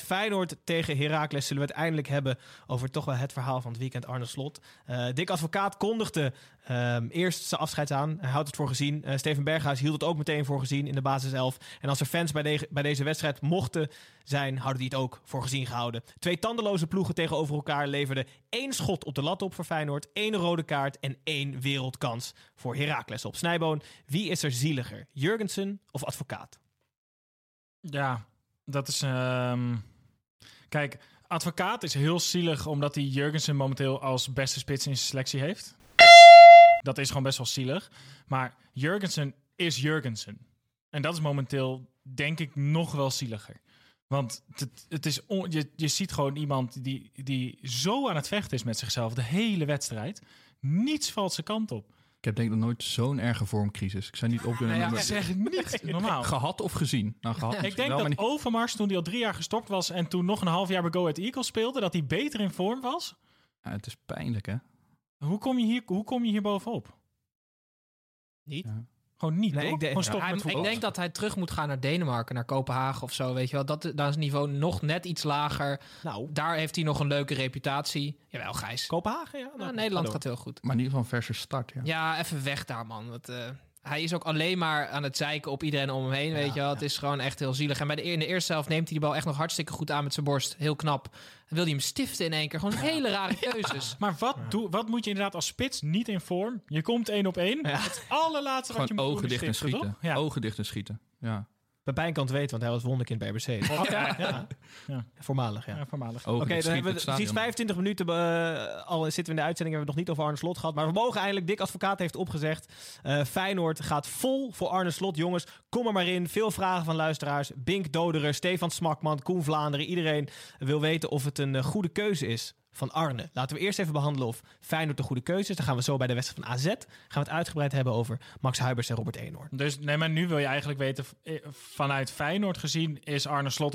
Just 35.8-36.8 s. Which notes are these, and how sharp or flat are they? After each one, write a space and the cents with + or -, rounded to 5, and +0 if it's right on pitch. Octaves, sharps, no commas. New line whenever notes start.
F5 -30